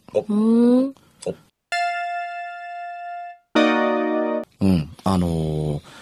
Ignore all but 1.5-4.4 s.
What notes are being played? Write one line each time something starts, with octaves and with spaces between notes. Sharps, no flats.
F5 A6 E7
A#3 D#4 F#4 D5 D#5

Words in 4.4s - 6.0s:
うん。あのー